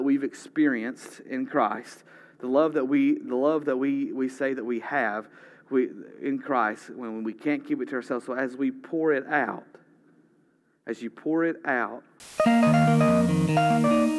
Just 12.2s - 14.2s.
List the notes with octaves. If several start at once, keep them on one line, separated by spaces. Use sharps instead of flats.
D#5
A#3 F5
D#3 D#5
F5
A#3
D#5
F2
D#3
D#3
F5
A#3
D5
D#4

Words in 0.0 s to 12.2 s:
we've experienced in Christ, the love that we, the love that we, we say that we have we, in Christ when we can't keep it to ourselves. So as we pour it out, as you pour it out,